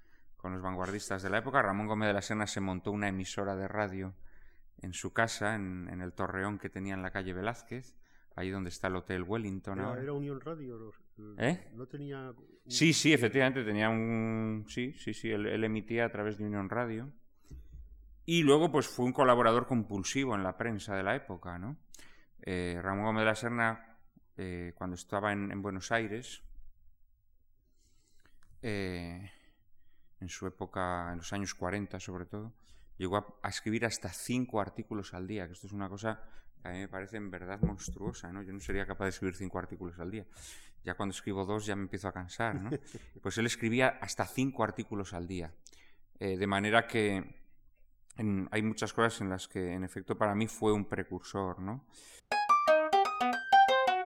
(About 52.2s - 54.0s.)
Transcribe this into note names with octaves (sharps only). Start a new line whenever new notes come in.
G#5
D6
D#4
G4
D#6
B3
G6
G5
C5
F#4